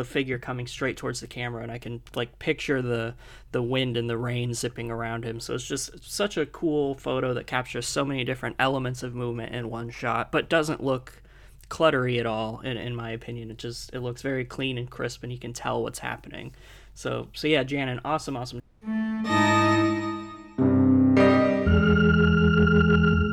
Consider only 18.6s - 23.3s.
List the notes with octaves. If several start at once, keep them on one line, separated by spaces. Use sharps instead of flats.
A3
G#2 D#4 E4 D#5 A5 A#6
G2 C3
G3 D#5
E2 G#3 F6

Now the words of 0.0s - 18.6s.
figure coming straight towards the camera, and I can like picture the the wind and the rain zipping around him. So it's just such a cool photo that captures so many different elements of movement in one shot, but doesn't look cluttery at all. In, in my opinion, it just it looks very clean and crisp, and you can tell what's happening. So so yeah, Janan, awesome, awesome